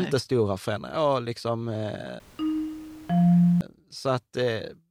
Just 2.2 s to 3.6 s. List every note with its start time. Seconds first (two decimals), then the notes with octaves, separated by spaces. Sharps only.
2.39 D#4
3.09 F3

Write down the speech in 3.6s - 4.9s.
så att eh,